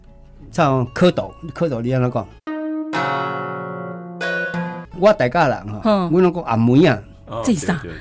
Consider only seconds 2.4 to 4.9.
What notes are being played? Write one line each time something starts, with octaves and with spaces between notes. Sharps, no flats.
D#4
A#2 C#3 F3 F#3
B4 C#5 D#5
B2 F3